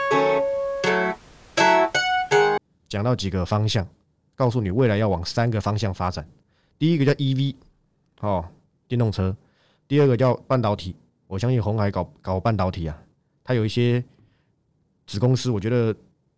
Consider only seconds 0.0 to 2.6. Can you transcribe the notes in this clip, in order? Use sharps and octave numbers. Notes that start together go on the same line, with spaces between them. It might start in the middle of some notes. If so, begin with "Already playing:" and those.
Already playing: C#5
D#3 F#3 A3 C#4
F#3 A3 E4
F#3 A3 E4 E5
F#5
D#3 G#3 F#5